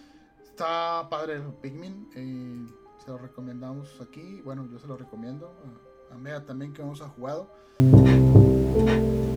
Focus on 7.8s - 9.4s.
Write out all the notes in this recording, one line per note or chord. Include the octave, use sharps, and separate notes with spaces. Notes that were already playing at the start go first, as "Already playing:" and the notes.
Already playing: C3
C2
C2
A3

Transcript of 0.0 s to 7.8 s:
Está padre el Pikmin, eh, se lo recomendamos aquí. Bueno, yo se lo recomiendo a, Mea también que hemos jugado.